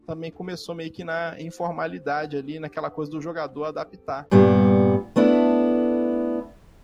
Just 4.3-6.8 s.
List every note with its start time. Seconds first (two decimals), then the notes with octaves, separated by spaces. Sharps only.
4.31 G2 A#2 G3 B3
5.16 A3 B3 D4 E4